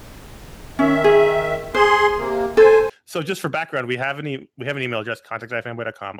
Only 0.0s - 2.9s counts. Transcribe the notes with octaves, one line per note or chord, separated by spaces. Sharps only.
D#3 C#4 E5
G#4
G#4 C5 C6
C3 A#3
A4 C5 G#5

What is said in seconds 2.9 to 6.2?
so just for background, we have any we have an email address, contact@ifanboy.com.